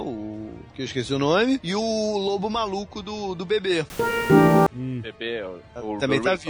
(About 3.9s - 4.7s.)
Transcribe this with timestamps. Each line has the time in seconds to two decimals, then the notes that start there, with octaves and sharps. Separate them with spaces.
3.99 A#4
4.30 E3 A3 D4 G4